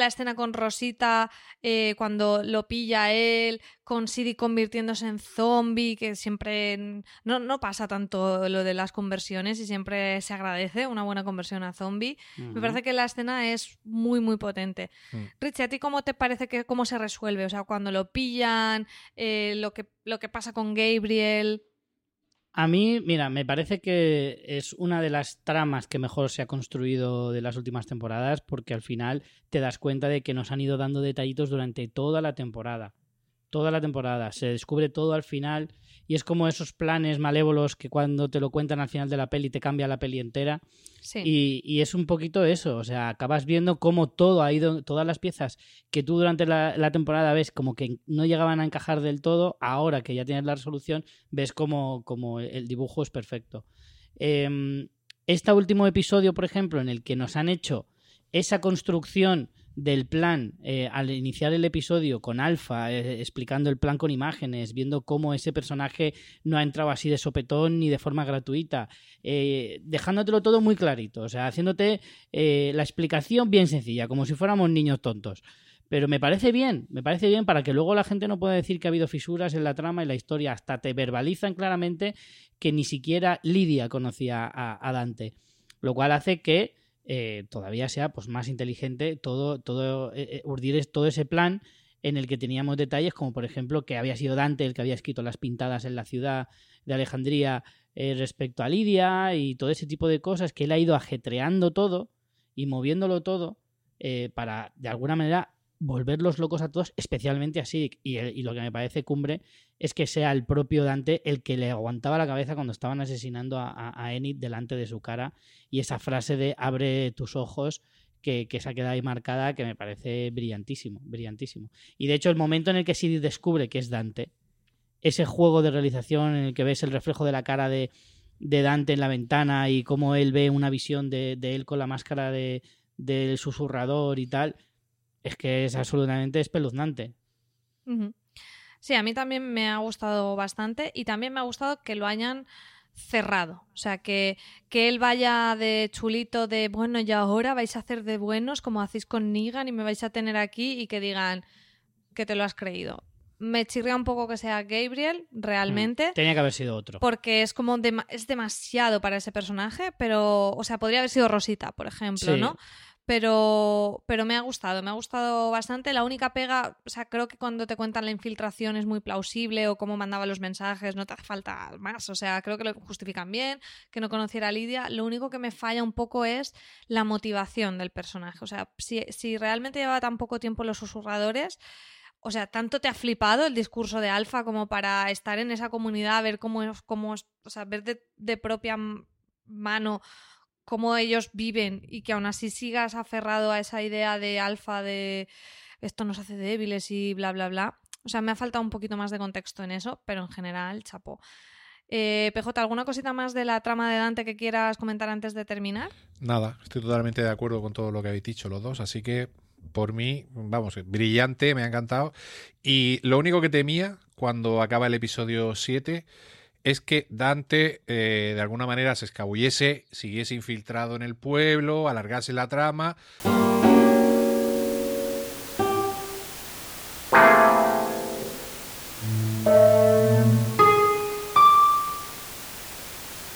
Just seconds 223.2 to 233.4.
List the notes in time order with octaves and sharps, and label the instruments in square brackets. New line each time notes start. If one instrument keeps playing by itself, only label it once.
[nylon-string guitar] G3 A#3 F4
A#3 C#4 D4 F#4 G4
G4
[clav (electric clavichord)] C3 E3 A3 A#3 G#4
[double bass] A2
[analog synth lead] A3 [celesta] D#5
[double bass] A#2
[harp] G#4
D6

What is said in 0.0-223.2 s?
la escena con Rosita, eh, cuando lo pilla él, con Sidi convirtiéndose en zombie, que siempre no, no pasa tanto lo de las conversiones y siempre se agradece una buena conversión a zombie. Me parece que la escena es muy, muy potente. Richie, ¿a ti cómo te parece que cómo se resuelve? O sea, cuando lo pillan, eh, lo, que, lo que pasa con Gabriel. A mí, mira, me parece que es una de las tramas que mejor se ha construido de las últimas temporadas porque al final te das cuenta de que nos han ido dando detallitos durante toda la temporada. Toda la temporada. Se descubre todo al final y es como esos planes malévolos que cuando te lo cuentan al final de la peli te cambia la peli entera. Sí. Y, y es un poquito eso, o sea, acabas viendo cómo todo ha ido, todas las piezas que tú durante la, la temporada ves como que no llegaban a encajar del todo, ahora que ya tienes la resolución, ves como, como el dibujo es perfecto. Eh, este último episodio, por ejemplo, en el que nos han hecho esa construcción del plan eh, al iniciar el episodio con Alfa, eh, explicando el plan con imágenes, viendo cómo ese personaje no ha entrado así de sopetón ni de forma gratuita, eh, dejándotelo todo muy clarito, o sea, haciéndote la explicación bien sencilla, como si fuéramos niños tontos. Pero me parece bien, me parece bien para que luego la gente no pueda decir que ha habido fisuras en la trama y la historia, hasta te verbalizan claramente que ni siquiera Lidia conocía a Dante, lo cual hace que eh, todavía sea pues más inteligente todo, todo eh, eh, urdir todo ese plan en el que teníamos detalles como por ejemplo que había sido Dante el que había escrito las pintadas en la ciudad de Alejandría eh, respecto a Lidia y todo ese tipo de cosas que él ha ido ajetreando todo y moviéndolo todo eh, para de alguna manera volverlos locos a todos, especialmente a Sidic. Y, y lo que me parece cumbre es que sea el propio Dante el que le aguantaba la cabeza cuando estaban asesinando a, a, Enid delante de su cara. Y esa frase de abre tus ojos, que, que se ha quedado ahí marcada, que me parece brillantísimo, brillantísimo. Y de hecho, el momento en el que Sidic descubre que es Dante, ese juego de realización en el que ves el reflejo de la cara de, de Dante en la ventana y cómo él ve una visión de, de él con la máscara de, del susurrador y tal, es que es absolutamente espeluznante. Sí, a mí también me ha gustado bastante y también me ha gustado que lo hayan cerrado. O sea, que, que él vaya de chulito de, bueno, y ahora vais a hacer de buenos como hacéis con Negan y me vais a tener aquí y que digan que te lo has creído. Me chirría un poco que sea Gabriel, realmente. Tenía que haber sido otro. Porque es como dema- es demasiado para ese personaje, pero, o sea, podría haber sido Rosita, por ejemplo, Sí. ¿no? Pero, pero me ha gustado, me ha gustado bastante. La única pega, o sea, creo que cuando te cuentan la infiltración es muy plausible o cómo mandaba los mensajes, no te hace falta más. O sea, creo que lo justifican bien, que no conociera a Lidia. Lo único que me falla un poco es la motivación del personaje. O sea, si, si realmente lleva tan poco tiempo los susurradores, o sea, tanto te ha flipado el discurso de Alfa como para estar en esa comunidad, ver cómo, cómo o sea, ver de, de propia mano cómo ellos viven y que aún así sigas aferrado a esa idea de alfa de esto nos hace débiles y bla, bla, bla. O sea, me ha faltado un poquito más de contexto en eso, pero en general, chapo. Eh, PJ, ¿alguna cosita más de la trama de Dante que quieras comentar antes de terminar? Nada, estoy totalmente de acuerdo con todo lo que habéis dicho los dos, así que por mí, vamos, brillante, me ha encantado. Y lo único que temía cuando acaba el episodio 7 es que Dante eh, de alguna manera se escabullese, siguiese infiltrado en el pueblo, alargase la trama,